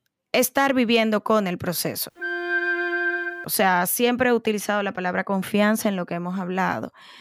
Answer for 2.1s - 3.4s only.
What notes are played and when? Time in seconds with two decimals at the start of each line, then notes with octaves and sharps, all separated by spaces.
2.21 F4 G6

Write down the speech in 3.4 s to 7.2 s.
O sea, siempre he utilizado la palabra confianza en lo que hemos hablado.